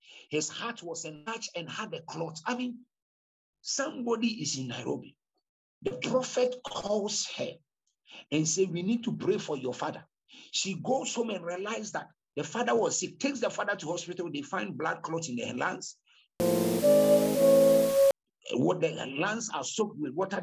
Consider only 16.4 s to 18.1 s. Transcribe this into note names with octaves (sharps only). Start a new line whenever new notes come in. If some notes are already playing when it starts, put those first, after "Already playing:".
Already playing: A2 F3 A#3 C5
D#3 G#3 C4 D5
E3 A3 C4 C#5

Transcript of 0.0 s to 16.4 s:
His heart was enlarged and had a clot. I mean, somebody is in Nairobi. The prophet calls her and say, "We need to pray for your father." She goes home and realizes that the father was sick. Takes the father to hospital. They find blood clots in the lungs.